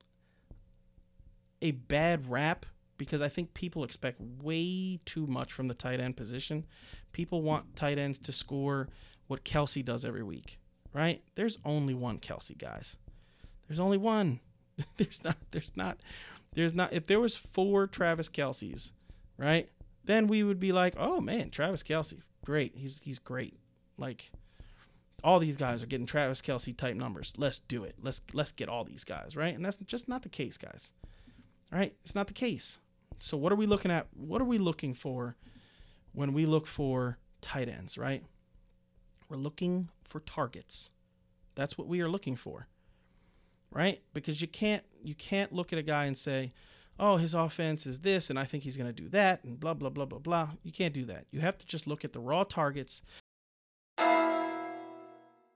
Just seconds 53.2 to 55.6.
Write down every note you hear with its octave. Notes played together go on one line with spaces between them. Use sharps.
B2 A#3 E4 F5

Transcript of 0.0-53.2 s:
a bad rap because I think people expect way too much from the tight end position. People want tight ends to score what Kelce does every week, right? There's only one Kelce, guys. There's only one. there's not. There's not. There's not. If there was four Travis Kelces, right? Then we would be like, oh man, Travis Kelce, great. He's he's great. Like all these guys are getting Travis Kelce type numbers. Let's do it. Let's let's get all these guys, right? And that's just not the case, guys. All right? It's not the case. So what are we looking at? What are we looking for when we look for tight ends, right? We're looking for targets. That's what we are looking for. Right? Because you can't you can't look at a guy and say, "Oh, his offense is this and I think he's going to do that" and blah blah blah blah blah. You can't do that. You have to just look at the raw targets,